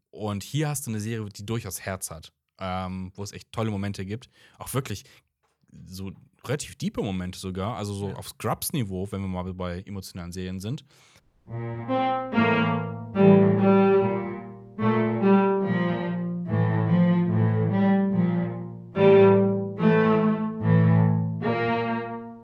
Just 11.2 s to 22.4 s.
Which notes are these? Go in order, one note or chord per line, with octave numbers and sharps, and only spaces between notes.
A#2
C4
A2 E3 A#3
A2 E3 G3
G3
A#2
A#2 A3
G3
A#2 F3
A2 E3
F3
A2 E3
G3
A#2 F3
A2 E3 G3
A2 E3 A3
A2 E3
A#2 A#3